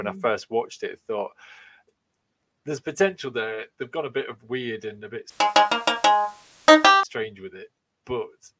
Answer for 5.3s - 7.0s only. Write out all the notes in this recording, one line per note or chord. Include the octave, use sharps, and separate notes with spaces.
G#3
G#3
A#3
A#3
G#3
D#4
G4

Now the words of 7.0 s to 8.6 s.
strange with it, but